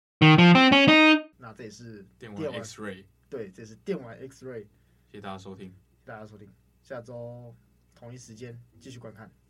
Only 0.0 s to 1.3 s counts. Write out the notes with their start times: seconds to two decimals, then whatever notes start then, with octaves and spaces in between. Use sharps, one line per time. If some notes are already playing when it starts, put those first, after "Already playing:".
0.22 D#3
0.38 F3
0.55 C4
0.72 C#4
0.88 D#4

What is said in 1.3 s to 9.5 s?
那这也是电玩 X Ray，对，这是电玩 X Ray。谢谢大家收听，谢谢大家收听，下周同一时间继续观看。